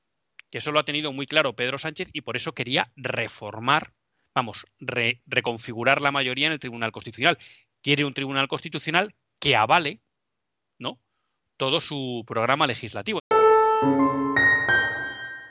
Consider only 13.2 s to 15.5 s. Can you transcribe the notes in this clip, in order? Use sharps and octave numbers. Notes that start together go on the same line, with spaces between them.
A4
C#3
C6
A#6
G6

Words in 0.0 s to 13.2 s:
que eso lo ha tenido muy claro Pedro Sánchez y por eso quería reformar, vamos, reconfigurar la mayoría en el Tribunal Constitucional, quiere un tribunal constitucional que avale, ¿no? todo su programa legislativo.